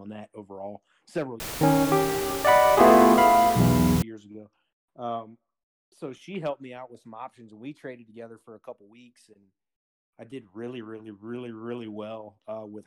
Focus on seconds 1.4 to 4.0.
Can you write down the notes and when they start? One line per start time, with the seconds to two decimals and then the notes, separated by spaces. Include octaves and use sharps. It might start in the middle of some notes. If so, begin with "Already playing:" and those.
1.61 D#3 C#4
1.92 G4
2.45 D5 D#5 F#5 B5
2.77 A3 B3 E4 F4 G4 G#4
3.18 F5 B5
3.56 B1 E2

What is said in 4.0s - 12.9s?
years ago. Um, so she helped me out with some options, and we traded together for a couple weeks, and I did really, really, really, really well uh, with